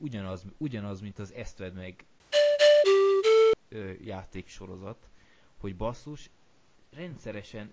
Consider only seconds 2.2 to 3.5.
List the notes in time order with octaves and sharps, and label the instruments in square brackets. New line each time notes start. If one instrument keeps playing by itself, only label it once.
[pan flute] D5
D5
G4
A4